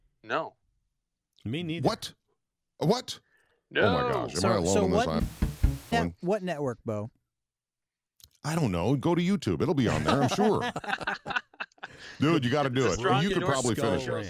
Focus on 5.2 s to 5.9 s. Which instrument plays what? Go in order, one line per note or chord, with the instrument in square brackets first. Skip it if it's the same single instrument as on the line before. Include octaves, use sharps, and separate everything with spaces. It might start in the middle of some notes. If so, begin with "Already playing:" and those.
[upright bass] D#3
D3
C#3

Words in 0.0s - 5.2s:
No, Me neither. What? What? No. Oh my gosh! Am I So, alone so on this what island?